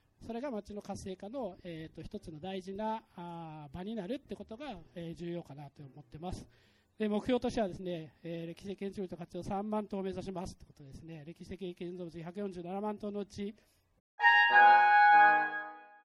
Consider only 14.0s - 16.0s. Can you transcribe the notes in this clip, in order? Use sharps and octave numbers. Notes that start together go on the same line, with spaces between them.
G#5 A#5
B2 G#3 C4 F#5 G#5
D#3 G#3 B3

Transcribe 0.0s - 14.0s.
それが町の活性化の、えーと、一つの大事なあ場になるってことが、えー、重要かなと思ってます。で目標としてはですね、えー、歴史的建築物の活用3万棟を目指しますということですね。歴史的建造物147万棟のうち